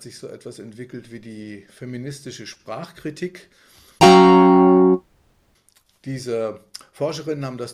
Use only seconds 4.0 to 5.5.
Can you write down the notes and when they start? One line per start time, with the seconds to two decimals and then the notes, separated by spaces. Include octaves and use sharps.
4.01 F#3 C#4 F#4 F5 G5 A#5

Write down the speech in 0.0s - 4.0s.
sich so etwas entwickelt wie die feministische Sprachkritik.